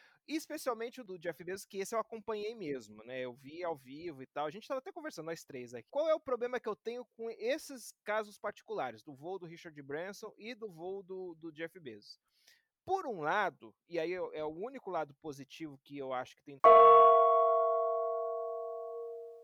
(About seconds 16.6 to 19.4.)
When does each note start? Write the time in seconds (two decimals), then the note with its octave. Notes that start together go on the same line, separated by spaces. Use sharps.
16.64 A#4 E5 F5 C#6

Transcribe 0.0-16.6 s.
Especialmente o do Jeff Bezos, que esse eu acompanhei mesmo, né? Eu vi ao vivo e tal. A gente estava até conversando, nós três aqui. Qual é o problema que eu tenho com esses casos particulares, do voo do Richard Branson e do voo do, do Jeff Bezos? Por um lado, e aí é o único lado positivo que eu acho que tem